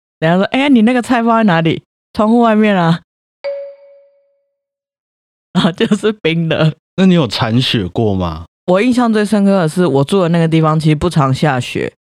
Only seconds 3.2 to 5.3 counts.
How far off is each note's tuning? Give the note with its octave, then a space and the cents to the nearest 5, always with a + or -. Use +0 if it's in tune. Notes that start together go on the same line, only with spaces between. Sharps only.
C#5 +20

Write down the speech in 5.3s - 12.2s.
然后就是冰的。那你有铲雪过吗？我印象最深刻的是，我住的那个地方其实不常下雪，